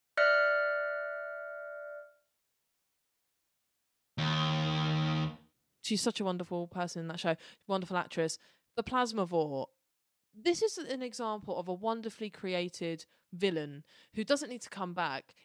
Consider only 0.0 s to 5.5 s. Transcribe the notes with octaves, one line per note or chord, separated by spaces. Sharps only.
D5 E5 F6 F#6 A#6 C#7
D#2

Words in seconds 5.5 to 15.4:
She's such a wonderful person in that show. Wonderful actress. The Plasmavore. This is an example of a wonderfully created villain who doesn't need to come back.